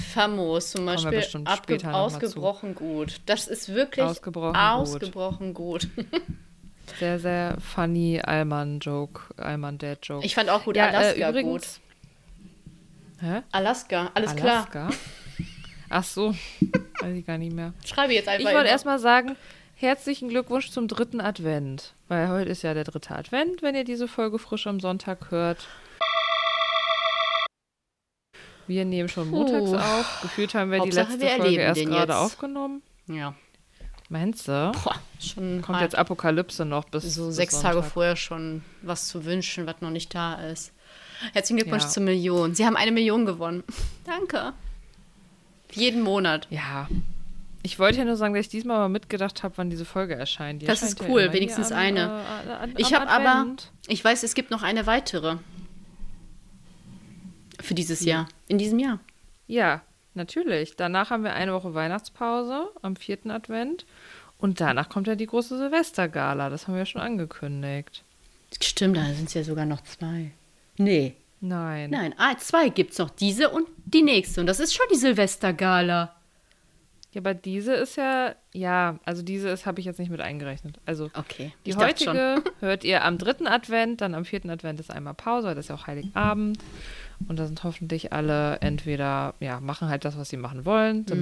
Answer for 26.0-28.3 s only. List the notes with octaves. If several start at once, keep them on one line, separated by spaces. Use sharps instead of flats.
E5 C#6 D6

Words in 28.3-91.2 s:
Wir nehmen schon montags Puh. auf. Gefühlt haben wir Hauptsache, die letzte wir Folge erst gerade jetzt. aufgenommen. Ja. Meinst du? Boah, schon Kommt hart. jetzt Apokalypse noch bis so bis sechs Sonntag. Tage vorher schon was zu wünschen, was noch nicht da ist. Herzlichen Glückwunsch Ja. zur Million. Sie haben eine Million gewonnen. Danke. Jeden Monat. Ja. Ich wollte ja nur sagen, dass ich diesmal mal mitgedacht habe, wann diese Folge erscheint. Die Das erscheint ist ja cool, hier wenigstens am, eine. Äh, an, Ich am habe aber, ich weiß, es gibt noch eine weitere. Für dieses Jahr. In diesem Jahr. Ja, natürlich. Danach haben wir eine Woche Weihnachtspause am vierten Advent. Und danach kommt ja die große Silvestergala. Das haben wir ja schon angekündigt. Stimmt, da sind es ja sogar noch zwei. Nee. Nein. Nein, ah, zwei gibt es noch. Diese und die nächste. Und das ist schon die Silvestergala. Ja, aber diese ist ja, ja, also diese ist, habe ich jetzt nicht mit eingerechnet. Also Okay. die heutige hört ihr am dritten Advent, dann am vierten Advent ist einmal Pause, weil das ist ja auch Heiligabend. Und da sind hoffentlich alle entweder, ja, machen halt das, was sie machen wollen, sind